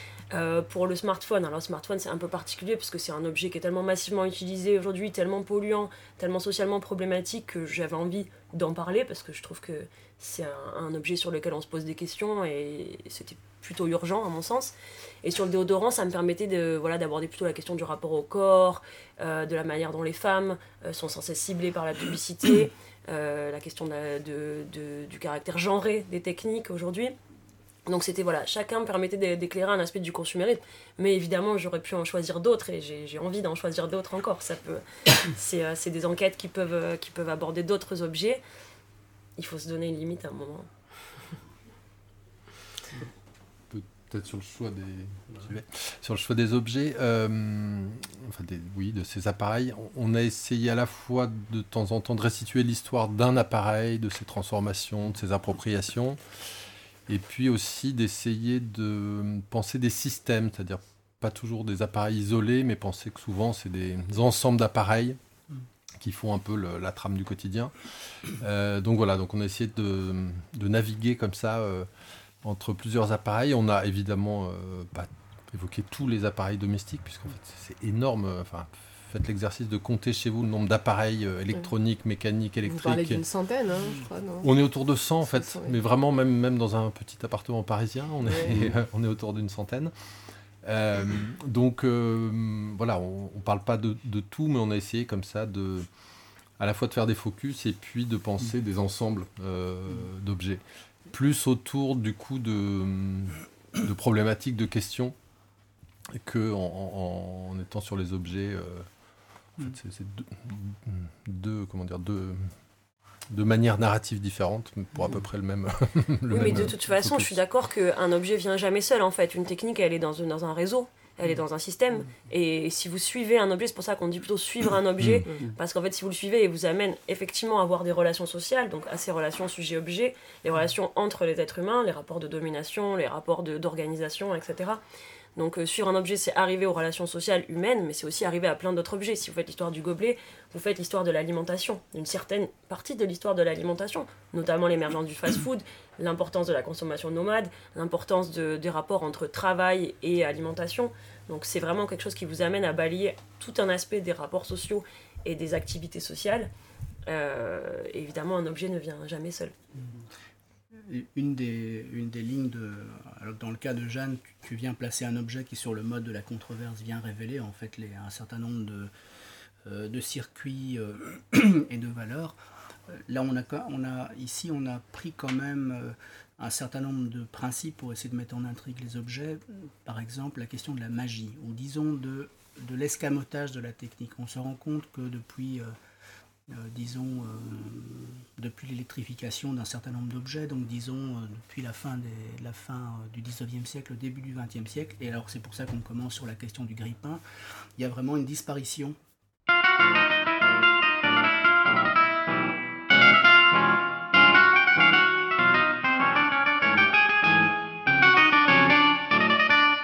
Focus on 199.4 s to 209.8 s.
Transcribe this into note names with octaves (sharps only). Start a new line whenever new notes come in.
F4 F5
F#4 F#5
A2 F3 A3 D4 F4 F5
D#4 D#5
D#4 D#5
E4 E5
A2 F#3 A#3 F4 F5
F4 F5
D#4 D#5
A2 F#3 A#3 D4 D5
F5
E4 E5
F4 F5
B1 A2 E3 G3 F5
E5
D#5
E4 E5
B1 A2 E3 G3
E2 B2 G#3 C#4 F#5
F5
E5
F4 F5
E2 B2 G#3 C#4
G2 E3 G#3 C#4 F4 F5
F#4 F#5
G5
F#5
G2 E3 G#3 C#4 F5
F#4 F#5
E5
E2 B2 F#3 F4 F5
D#4 D#5
C4 C5
E2 B2 F#3 A3 C#4 C#5
D4 D5
C#4 C#5
D4 D5
G#2 E3 A3 C#4 C#5
G4 G5
G#4 G#5
G#4 G#5
G#2 E3 A3 G#4 G#5
F2 C#3 G5
F#4 F#5
D#4 D#5
D4 D5
F2 C#3 F#3 C#4 C#5
D4 D5
A2 F#3 A3 D5
D#5
D5
D#5
D4 D5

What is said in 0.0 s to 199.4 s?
Euh, pour le smartphone, alors le smartphone c'est un peu particulier parce que c'est un objet qui est tellement massivement utilisé aujourd'hui, tellement polluant, tellement socialement problématique que j'avais envie d'en parler parce que je trouve que c'est un, un, objet sur lequel on se pose des questions et c'était plutôt urgent à mon sens. Et sur le déodorant, ça me permettait de voilà d'aborder plutôt la question du rapport au corps, euh, de la manière dont les femmes euh, sont censées cibler par la publicité, euh, la question de, du caractère genré des techniques aujourd'hui. Donc c'était voilà, chacun me permettait d'éclairer un aspect du consumérisme, mais évidemment j'aurais pu en choisir d'autres et j'ai envie d'en choisir d'autres encore. Ça peut, c'est des enquêtes qui peuvent qui peuvent aborder d'autres objets. Il faut se donner une limite à un moment. Sur le choix des, sur le choix des objets, euh, enfin des, oui, de ces appareils. On a essayé à la fois de temps en temps de restituer l'histoire d'un appareil, de ses transformations, de ses appropriations, et puis aussi d'essayer de penser des systèmes, c'est-à-dire pas toujours des appareils isolés, mais penser que souvent c'est des ensembles d'appareils qui font un peu la trame du quotidien. Euh, donc voilà, donc on a essayé de, de naviguer comme ça. Euh, entre plusieurs appareils. On a évidemment euh, pas évoqué tous les appareils domestiques, puisqu'en fait c'est énorme. Enfin, faites l'exercice de compter chez vous le nombre d'appareils euh, électroniques, mécaniques, électriques. Vous parlez d'une centaine, hein, je crois, non On est autour de 100 en fait, mais vraiment même, même dans un petit appartement parisien, on est, on est autour d'une centaine. Euh, donc voilà, on, ne parle pas de, de, tout, mais on a essayé comme ça de à la fois de faire des focus et puis de penser des ensembles d'objets plus autour du coup de, de problématiques, de questions, que en, étant sur les objets. Euh, en fait, c'est deux, comment dire, deux, de manières narratives différentes pour à peu près le même. oui, mais de toute façon, je suis d'accord qu'un objet vient jamais seul en fait. Une technique, elle est dans, dans un réseau elle est dans un système. Et si vous suivez un objet, c'est pour ça qu'on dit plutôt suivre un objet, mm. parce qu'en fait, si vous le suivez, il vous amène effectivement à avoir des relations sociales, donc à ces relations sujet-objet, les relations entre les êtres humains, les rapports de domination, les rapports d'organisation, etc. Donc euh, suivre un objet, c'est arriver aux relations sociales humaines, mais c'est aussi arriver à plein d'autres objets. Si vous faites l'histoire du gobelet, vous faites l'histoire de l'alimentation, une certaine partie de l'histoire de l'alimentation, notamment l'émergence du fast-food, l'importance de la consommation nomade, l'importance de, des rapports entre travail et alimentation. Donc c'est vraiment quelque chose qui vous amène à balayer tout un aspect des rapports sociaux et des activités sociales. Euh, évidemment, un objet ne vient jamais seul. Mmh une des, une des lignes de. Dans le cas de Jeanne, tu, viens placer un objet qui, sur le mode de la controverse, vient révéler en fait les, un certain nombre de, euh, de circuits euh, et de valeurs. Euh, là, on a, on a, ici, on a pris quand même un certain nombre de principes pour essayer de mettre en intrigue les objets. Par exemple, la question de la magie, ou disons de, de l'escamotage de la technique. On se rend compte que depuis disons, depuis l'électrification d'un certain nombre d'objets, donc disons depuis la fin, du 19e siècle, au début du 20e siècle, et alors c'est pour ça qu'on commence sur la question du grille-pain, il y a vraiment une disparition